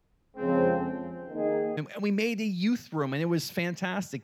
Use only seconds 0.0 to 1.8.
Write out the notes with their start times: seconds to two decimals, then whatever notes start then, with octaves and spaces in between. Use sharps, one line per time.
0.36 F2 C#3 F3 G#3 C4
1.29 D#3 A#3 D#4 G#4